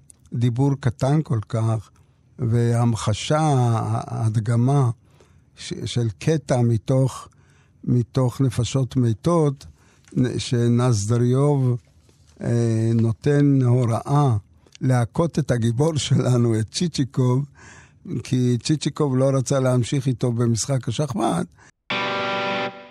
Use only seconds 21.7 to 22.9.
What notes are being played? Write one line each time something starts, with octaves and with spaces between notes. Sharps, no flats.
B2 G3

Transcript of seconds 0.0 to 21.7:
דיבור קטן כל כך, והמחשה, הדגמה של קטע מתוך, מתוך נפשות מתות, שנסדריוב אה, נותן הוראה להכות את הגיבור שלנו, את צ'יצ'יקוב, כי צ'יצ'יקוב לא רצה להמשיך איתו במשחק השחמט,